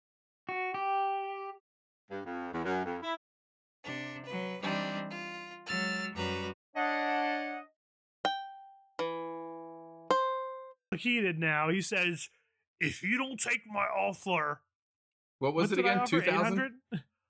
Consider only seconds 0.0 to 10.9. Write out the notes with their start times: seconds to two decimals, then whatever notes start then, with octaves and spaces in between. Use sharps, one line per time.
0.49 F#4
0.74 G4
2.10 G2
2.26 F2
2.53 E2
2.65 F#2
2.85 F2
3.02 E4
3.83 C3 D4
4.26 F#3 B4
4.61 E3 G3 C4 D4 D#4
5.10 F4
5.66 F#3 G#3 E6 F6 A6
6.14 F#2 G3 F#4 B4 A#5
6.76 D4 C#5 D#5 F#5
8.25 G5
8.99 E3
10.11 C5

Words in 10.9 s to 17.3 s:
heated now. He says, If you don't take my offer, What was What it again? Two thousand.